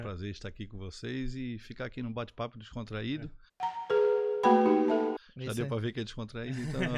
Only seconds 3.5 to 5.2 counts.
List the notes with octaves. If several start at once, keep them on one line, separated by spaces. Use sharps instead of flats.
F#5 A#5
G#4 B4
A3 A#3 F#4 B4 G5 B5
D#4 G4
A4 E5 A5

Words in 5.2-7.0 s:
Já Isso deu aí. para ver que é descontraído, então